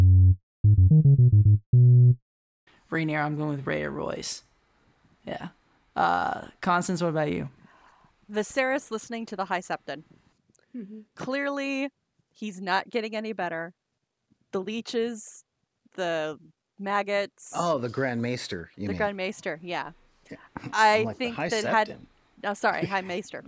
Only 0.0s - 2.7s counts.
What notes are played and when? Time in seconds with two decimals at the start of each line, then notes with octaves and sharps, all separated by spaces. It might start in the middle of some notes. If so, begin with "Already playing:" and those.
Already playing: F#2
0.64 G#2
0.78 F#2
0.91 D#3
1.05 C#3
1.18 B2
1.32 G#2
1.45 G#2
1.73 B2